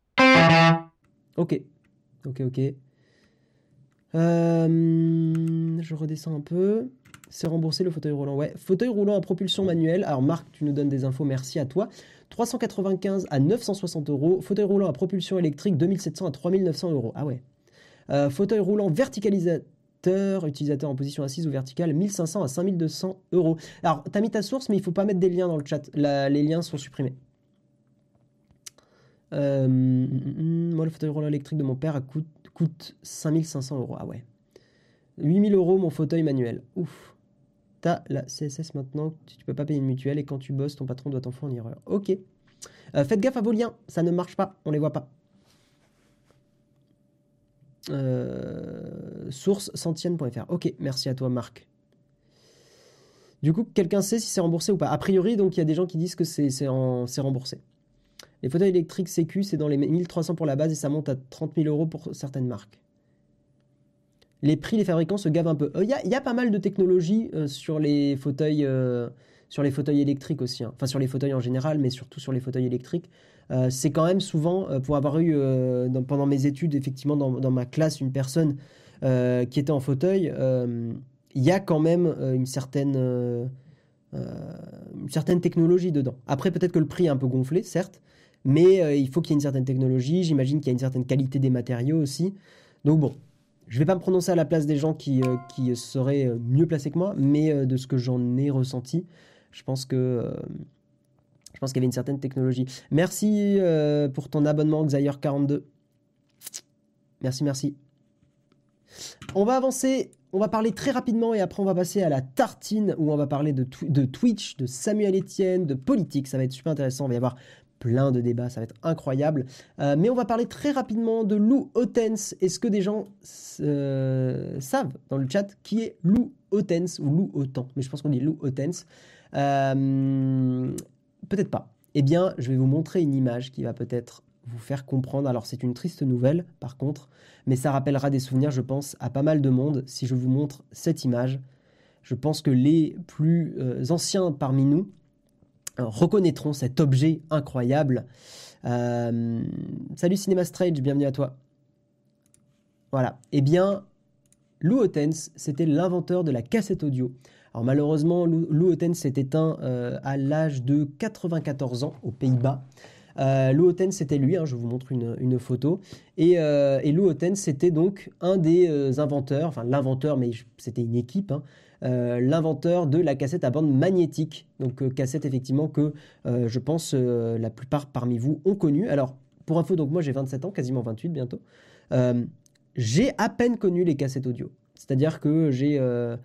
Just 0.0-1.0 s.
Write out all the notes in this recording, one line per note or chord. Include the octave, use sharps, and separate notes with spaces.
C4
E3
E3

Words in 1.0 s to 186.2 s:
Ok. Ok, ok. Euh, je redescends un peu. C'est remboursé le fauteuil roulant. Ouais, fauteuil roulant à propulsion manuelle. Alors Marc, tu nous donnes des infos, merci à toi. 395 à 960 euros. Fauteuil roulant à propulsion électrique, 2700 à 3900 euros. Ah ouais. Euh, fauteuil roulant verticalisateur, utilisateur en position assise ou verticale, 1500 à 5200 euros. Alors, tu as mis ta source, mais il faut pas mettre des liens dans le chat. les liens sont supprimés. Euh, moi, le fauteuil roulant électrique de mon père coûte, coûte 5500 euros. Ah ouais. 8000 euros mon fauteuil manuel. Ouf. T'as la CSS maintenant, tu peux pas payer une mutuelle et quand tu bosses, ton patron doit t'en erreur. Ok. Euh, faites gaffe à vos liens, ça ne marche pas, on les voit pas. Euh, source sentienne.fr. Ok, merci à toi Marc. Du coup, quelqu'un sait si c'est remboursé ou pas A priori, donc il y a des gens qui disent que c'est remboursé. Les fauteuils électriques CQ, c'est dans les 1300 pour la base et ça monte à 30 000 euros pour certaines marques. Les prix, les fabricants se gavent un peu. Il y, a pas mal de technologies euh, sur les fauteuils, euh, sur les fauteuils électriques aussi. Hein. Enfin, sur les fauteuils en général, mais surtout sur les fauteuils électriques. Euh, c'est quand même souvent, pour avoir eu pendant mes études, effectivement, dans, ma classe, une personne qui était en fauteuil, il y a quand même une certaine technologie dedans. Après, peut-être que le prix est un peu gonflé, certes, mais euh, il faut qu'il y ait une certaine technologie. J'imagine qu'il y a une certaine qualité des matériaux aussi. Donc bon, je vais pas me prononcer à la place des gens qui, qui seraient mieux placés que moi, mais de ce que j'en ai ressenti, je pense que je pense qu'il y avait une certaine technologie. Merci pour ton abonnement Xayer42. Merci, merci. On va avancer, on va parler très rapidement et après on va passer à la tartine où on va parler de, de Twitch, de Samuel Etienne, de politique. Ça va être super intéressant. Il va y avoir plein de débats, ça va être incroyable. Euh, mais on va parler très rapidement de Lou Otens. Est-ce que des gens euh, savent dans le chat qui est Lou Otens ou Lou Otan Mais je pense qu'on dit Lou Otens. Euh, peut-être pas. Eh bien, je vais vous montrer une image qui va peut-être vous faire comprendre. Alors c'est une triste nouvelle par contre, mais ça rappellera des souvenirs, je pense, à pas mal de monde si je vous montre cette image. Je pense que les plus anciens parmi nous reconnaîtront cet objet incroyable. Euh, salut Cinema Strange, bienvenue à toi. Voilà. Eh bien, Lou Otens, c'était l'inventeur de la cassette audio. Alors malheureusement, Lou Otens s'est éteint à l'âge de 94 ans aux Pays-Bas. Euh, Lou Oten, c'était lui, hein, je vous montre une, photo. Et, euh, Lou Oten, c'était donc un des euh, inventeurs, enfin l'inventeur, mais c'était une équipe, hein, euh, l'inventeur de la cassette à bande magnétique. Donc cassette effectivement que je pense la plupart parmi vous ont connu. Alors pour info, donc moi j'ai 27 ans, quasiment 28 bientôt. j'ai à peine connu les cassettes audio. C'est-à-dire que j'ai